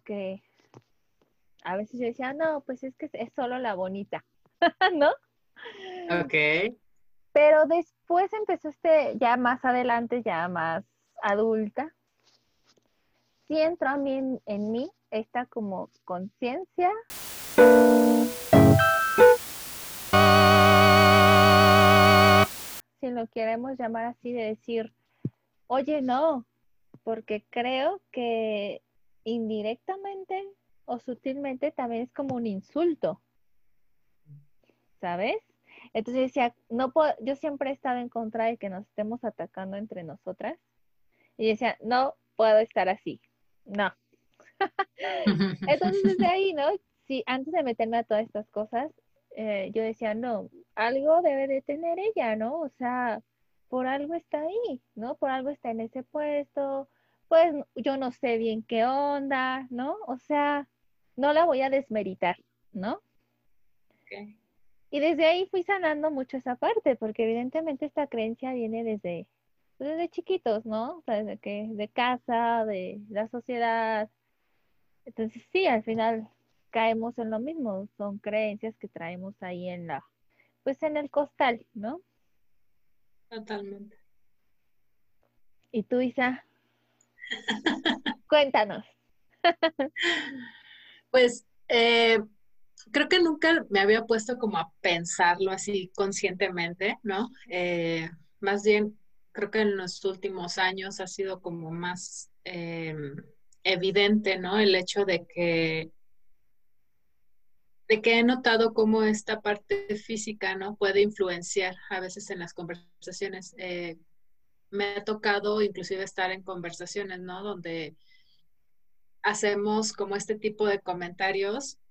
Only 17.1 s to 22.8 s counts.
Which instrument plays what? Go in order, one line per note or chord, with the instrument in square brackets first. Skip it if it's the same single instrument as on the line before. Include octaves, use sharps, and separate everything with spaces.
[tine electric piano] A#3 D4 [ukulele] B4 E5
[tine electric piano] F#2 A2 C#3 [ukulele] E5 G5
[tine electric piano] E6 G6
[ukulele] A4 B4
[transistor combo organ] G2 D#5 F#5 C#6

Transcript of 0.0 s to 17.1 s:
que a veces yo decía, no, pues es que es solo la bonita, ¿no? Ok. Pero después empezó este, ya más adelante, ya más adulta, sí entró a mí en, mí esta como conciencia,